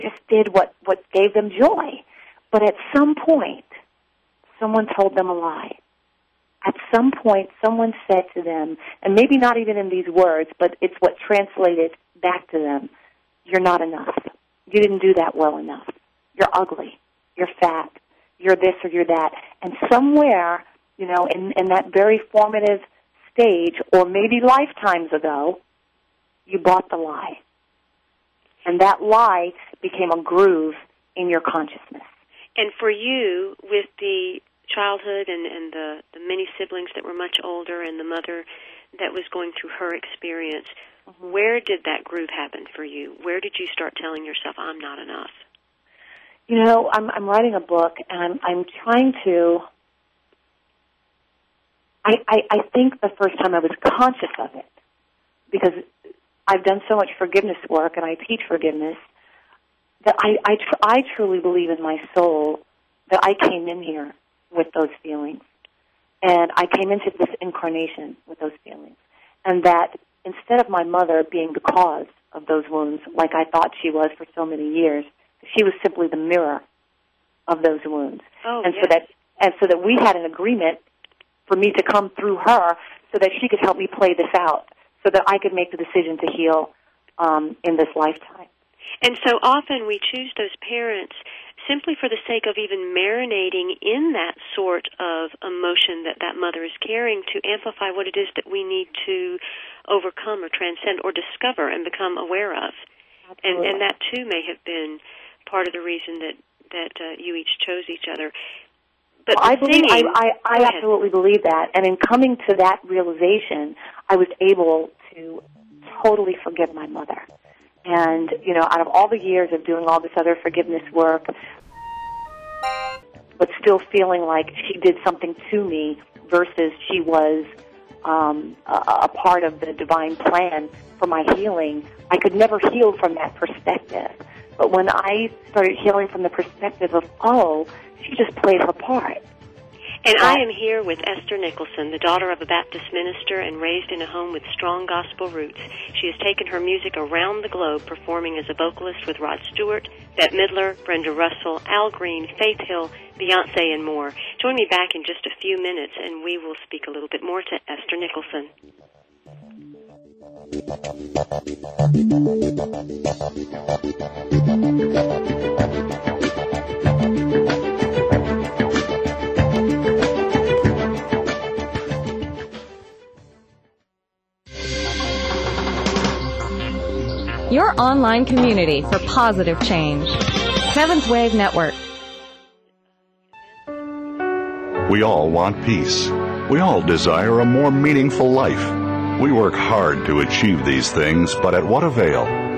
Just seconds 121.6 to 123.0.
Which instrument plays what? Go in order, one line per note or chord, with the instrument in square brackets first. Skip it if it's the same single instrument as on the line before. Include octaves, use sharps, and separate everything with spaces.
[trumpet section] A#5
D#5
[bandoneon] C5 F6 [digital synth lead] G5